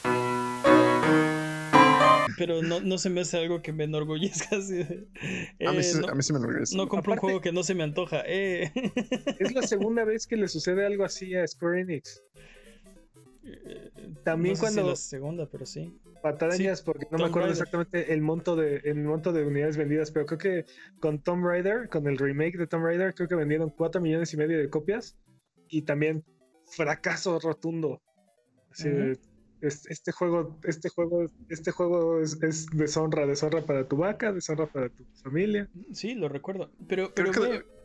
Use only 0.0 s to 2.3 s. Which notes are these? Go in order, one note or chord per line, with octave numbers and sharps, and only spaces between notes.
B2
B2 D#4 C#5
D#3
D3 C4 B5
D5 D#5 C6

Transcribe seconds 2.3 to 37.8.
pero no, no se me hace algo que me enorgullezca. así de, a, mí eh, sí, no, a mí sí me enorgullece. no compro un juego que no se me antoja. Eh. Es la segunda vez que le sucede algo así a Square Enix. También No sé si cuando la segunda, pero sí. patarañas, porque no me acuerdo exactamente el monto de el monto de unidades vendidas, pero creo que con Tomb Raider, con el remake de Tomb Raider, creo que vendieron 4 millones y medio de copias y también fracaso rotundo. Así es- este juego, este juego, este juego es, es deshonra, deshonra para tu vaca, deshonra para tu familia. Sí, lo recuerdo. Pero, Creo pero que- creo,